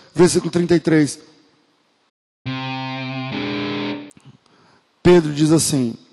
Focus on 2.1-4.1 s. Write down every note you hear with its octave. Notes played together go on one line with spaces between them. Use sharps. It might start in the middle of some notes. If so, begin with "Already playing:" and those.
C3
G#3 D4